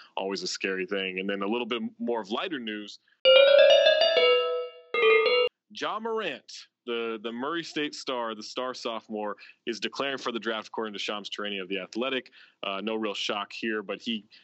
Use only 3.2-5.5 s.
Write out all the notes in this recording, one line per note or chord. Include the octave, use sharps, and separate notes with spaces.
C5
C#5
D5
D#5
E5
D#5
E5
B4
A#4
A4
A#4
B4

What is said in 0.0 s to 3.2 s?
always a scary thing. And then a little bit more of lighter news: